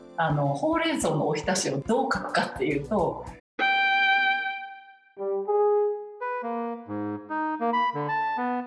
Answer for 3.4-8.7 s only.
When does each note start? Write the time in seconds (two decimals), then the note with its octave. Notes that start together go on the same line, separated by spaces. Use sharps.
3.59 G5
5.18 G3
5.47 G#4
6.21 B4
6.43 A#3
6.88 G#2
7.30 D#4
7.60 A#3
7.73 B5
7.94 D3
8.08 A5
8.37 B3